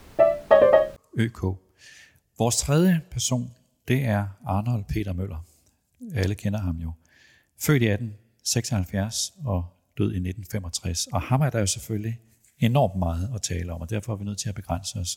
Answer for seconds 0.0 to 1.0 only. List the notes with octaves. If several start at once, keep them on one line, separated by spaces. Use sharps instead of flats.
D5 E5
C#5 D#5
C5 D5
C#5 D#5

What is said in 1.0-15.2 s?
ØK. Vores tredje person, det er Arnold Peter Møller. Alle kender ham jo. Født i 1876 og død i 1965. Og ham er der jo selvfølgelig enormt meget at tale om, og derfor er vi nødt til at begrænse os.